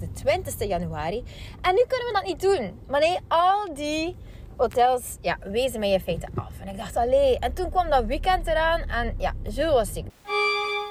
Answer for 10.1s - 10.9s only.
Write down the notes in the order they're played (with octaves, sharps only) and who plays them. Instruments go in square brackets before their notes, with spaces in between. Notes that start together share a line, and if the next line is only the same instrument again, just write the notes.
[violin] G#4 D6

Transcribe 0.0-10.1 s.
de 20 januari. En nu kunnen we dat niet doen. Maar nee, al die hotels ja, wezen mij in feite af. En ik dacht, allee. En toen kwam dat weekend eraan en ja, Jules was ziek.